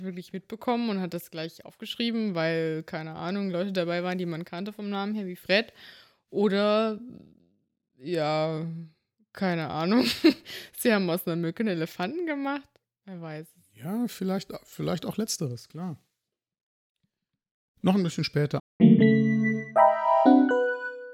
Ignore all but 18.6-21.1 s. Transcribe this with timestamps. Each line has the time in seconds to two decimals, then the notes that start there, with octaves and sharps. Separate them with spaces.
18.80 D3 D#3 F#3 A3 A#3
18.99 C#3 A3 B6
19.76 D#5 E5 G5 A#5 B5
20.26 C4 D4 F#4 F#5
20.49 B4 F#6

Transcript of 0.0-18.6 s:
wirklich mitbekommen und hat das gleich aufgeschrieben, weil, keine Ahnung, Leute dabei waren, die man kannte vom Namen her, wie Fred. Oder, ja, keine Ahnung, sie haben aus einer Mücke einen Elefanten gemacht. Wer weiß. Ja, vielleicht, vielleicht auch letzteres, klar. Noch ein bisschen später,